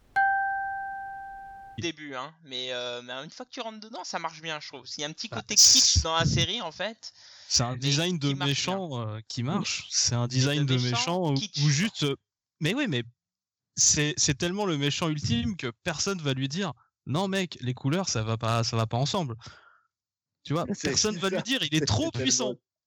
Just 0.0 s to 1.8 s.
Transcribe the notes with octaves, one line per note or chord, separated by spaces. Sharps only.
G5 G6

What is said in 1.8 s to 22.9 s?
au début, hein. Mais, euh, mais une fois que tu rentres dedans, ça marche bien, je trouve. Il y a un petit Bah, côté kitsch dans la série, en fait. c'est un design de méchant euh, qui marche. C'est un design de de méchant où juste. euh, Mais oui, mais c'est c'est tellement le méchant ultime que personne va lui dire non mec, les couleurs ça va pas ça va pas ensemble. Tu vois, personne va ça. lui dire il est trop tellement- puissant.